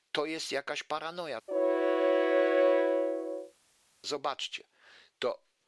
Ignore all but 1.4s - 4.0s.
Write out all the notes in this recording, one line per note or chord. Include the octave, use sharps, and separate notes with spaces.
E4 F#4 B4 C#5